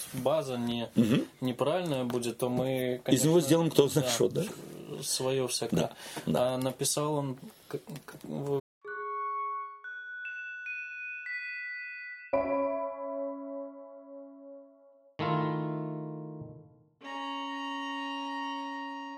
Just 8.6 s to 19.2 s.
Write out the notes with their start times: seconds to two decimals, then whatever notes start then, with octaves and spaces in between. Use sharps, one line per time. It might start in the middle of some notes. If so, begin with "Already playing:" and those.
8.85 G#4 C#6 F#6
9.84 F#6
10.25 E7
10.66 D#7
11.26 B6
12.33 C#4 C#5 E5 B5 D7
15.19 D#3 A3 E4 F4
17.02 C#4 A#5